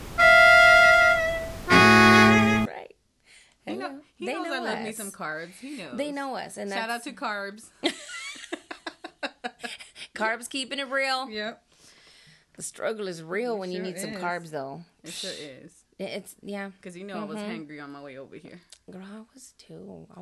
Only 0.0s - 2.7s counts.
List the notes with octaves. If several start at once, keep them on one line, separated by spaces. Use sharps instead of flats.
E5 F5
A2 F#4 G#4